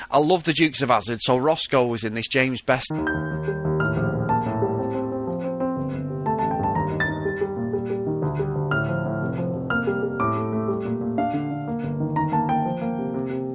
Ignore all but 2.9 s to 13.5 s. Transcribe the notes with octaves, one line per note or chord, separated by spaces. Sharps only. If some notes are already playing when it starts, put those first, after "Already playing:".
Already playing: D#3
D#2
G6
D#2
D#2
G3
D#2
A2 F6
A#1
A#1
A#3 A5
A2
G3
C4
C4
C4
F3
C4
C4
G1
G1
C3
A3 A5
A5
A1
G5
G2 A5
D#2 A#5
D#4
A6
D#4
G3
G3
A#2
G3
G3
D#3
D2
G3
D2
A2 F6
F3
A2
F1
F3
F1
A#3 F6
G3
G3
A2 D6
A3
A3
G3
A#2
A#2
D4 F5
D3
D3
A#3
G1
D#3
D#3 A#5
A#3 A5
A#3 G5
F3
A#3
C3
C3
C3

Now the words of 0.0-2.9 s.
I love the Dukes of Hazzard. So Roscoe was in this. James Best.